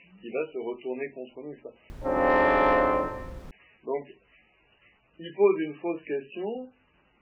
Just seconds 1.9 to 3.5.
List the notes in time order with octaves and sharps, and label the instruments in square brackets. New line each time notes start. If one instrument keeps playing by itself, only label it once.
[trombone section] F2 G#2 C#3 F#3 C4 D4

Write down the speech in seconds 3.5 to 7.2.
Donc, il pose une fausse question